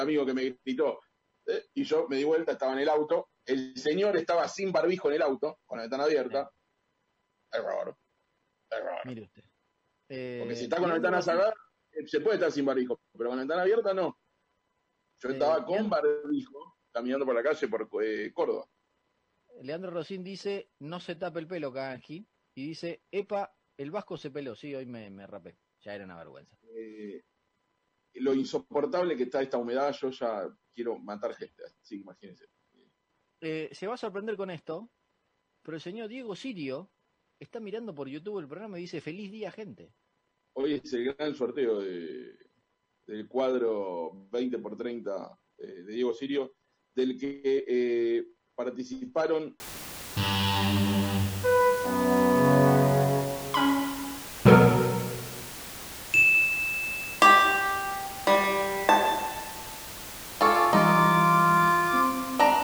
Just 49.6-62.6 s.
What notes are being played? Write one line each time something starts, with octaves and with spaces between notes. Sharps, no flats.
G2
B4
F#2 B3
C#3
C#4 B5
B2 F#3 B3 A4 A#4
E7
G4
G3
A5
F4 A4 G#5 C#6 D6
E3 G3 D#4 F4 D6
C4
D4 A#5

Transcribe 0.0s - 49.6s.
amigo que me gritó. eh, y yo me di vuelta, estaba en el auto. El señor estaba sin barbijo en el auto, con la ventana abierta. Error. Error. Mire usted. Eh, Porque si está con la ventana cerrada, se puede estar sin barbijo, pero con la ventana abierta no. Yo Eh, estaba con barbijo caminando por la calle por eh, Córdoba. Leandro Rosín dice, no se tape el pelo, Kagansky. Y dice, epa, el Vasco se peló. Sí, hoy me, me rapé. Ya era una vergüenza. Eh, lo insoportable que está esta humedad, yo ya quiero matar gente. Así que imagínense. Eh, se va a sorprender con esto, pero el señor Diego Sirio está mirando por YouTube el programa y dice, feliz día, gente. Hoy es el gran sorteo de- del cuadro 20 por 30 eh, de Diego Sirio, del que eh, participaron